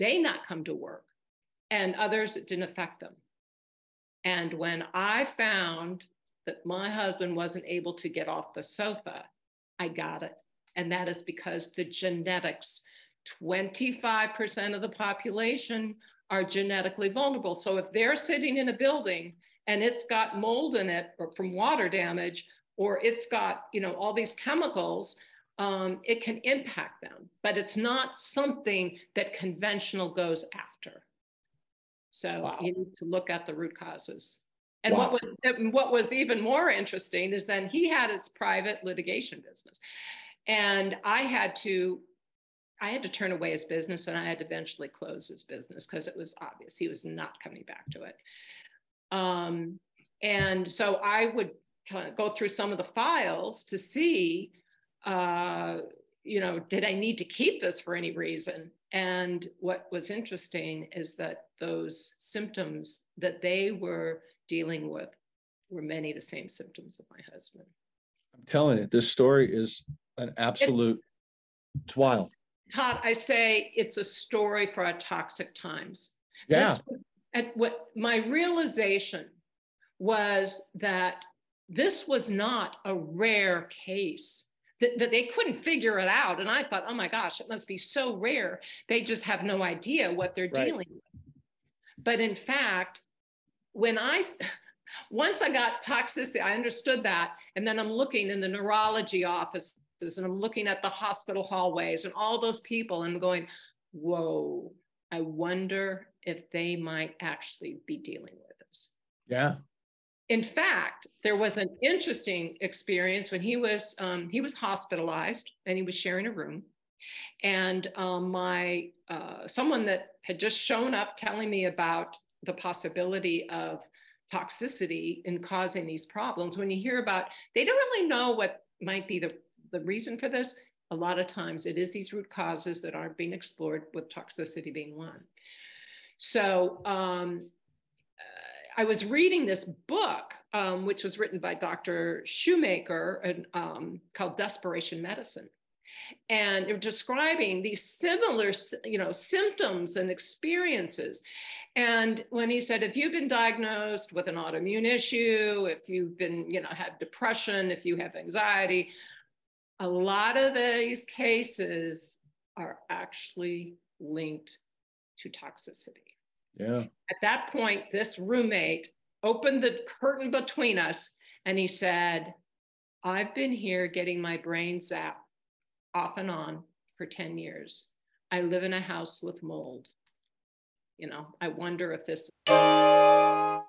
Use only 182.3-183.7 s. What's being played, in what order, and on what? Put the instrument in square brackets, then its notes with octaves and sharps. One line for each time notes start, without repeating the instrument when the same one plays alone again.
[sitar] D#3 D#4 C5 [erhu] G#4 [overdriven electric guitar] D5